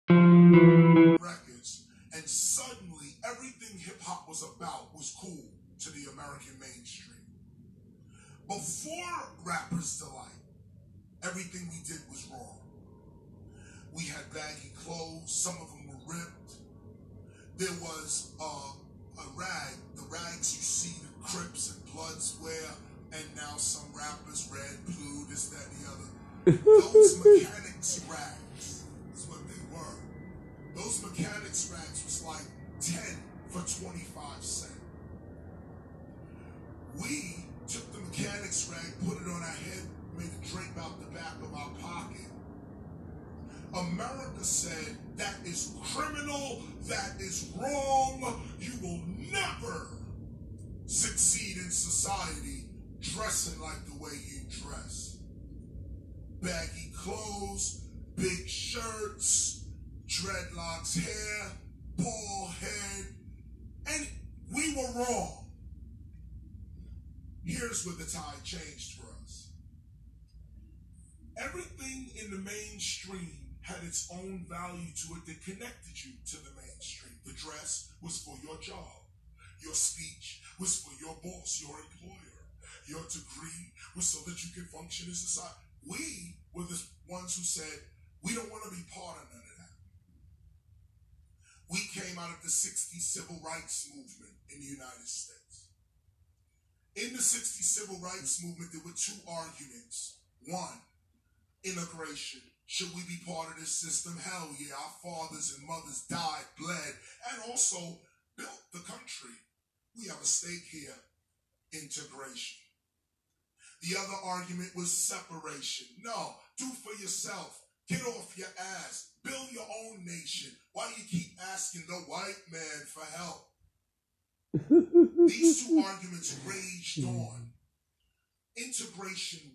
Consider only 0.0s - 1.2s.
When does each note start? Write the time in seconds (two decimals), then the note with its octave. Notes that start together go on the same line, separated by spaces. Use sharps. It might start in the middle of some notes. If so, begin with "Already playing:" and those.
0.10 F3
0.54 E3
0.96 E3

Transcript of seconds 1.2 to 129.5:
records, and suddenly everything hip hop was about was cool to the American mainstream. Before Rapper's Delight, Everything we did was wrong. We had baggy clothes, some of them were ripped. There was uh, a rag, the rags you see the Crips and Bloods wear, and now some rappers, Red, Blue, this, that, and the other. Those mechanics rags is what they were. Those mechanics rags was like 10 for 25 cents. We took the mechanics rag, put it on our head, made a drape out the back of our pocket. America said that is criminal, that is wrong. You will never succeed in society dressing like the way you dress. Baggy clothes, big shirts, dreadlocks hair, bald head, and we were wrong. Here's where the tide changed for us. Everything in the mainstream had its own value to it that connected you to the mainstream. The dress was for your job. Your speech was for your boss, your employer. Your degree was so that you could function in society. We were the ones who said, we don't want to be part of none of that. We came out of the 60s civil rights movement in the United States. In the 60s civil rights movement, there were two arguments. One, integration. Should we be part of this system? Hell yeah. Our fathers and mothers died, bled, and also built the country. We have a stake here. Integration. The other argument was separation. No, do for yourself. Get off your ass. Build your own nation. Why do you keep asking the white man for help? These two arguments raged on. Integration